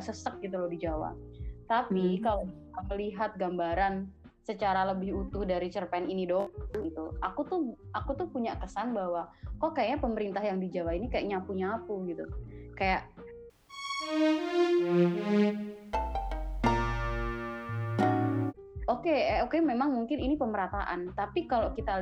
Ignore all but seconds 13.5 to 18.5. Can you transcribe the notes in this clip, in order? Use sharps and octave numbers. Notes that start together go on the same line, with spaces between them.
C#6
D#4
F4
F3
G#3
A#1 E3 C4 A5
F#1 G5
D#4
A#2 F5 A#5
A2
F#3 G#3 C#4 D#4 F#4